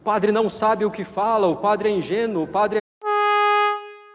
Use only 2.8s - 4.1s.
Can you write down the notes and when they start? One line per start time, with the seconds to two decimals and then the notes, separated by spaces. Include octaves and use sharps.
3.04 G#4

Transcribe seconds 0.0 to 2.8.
padre não sabe o que fala, o padre é ingênuo, o padre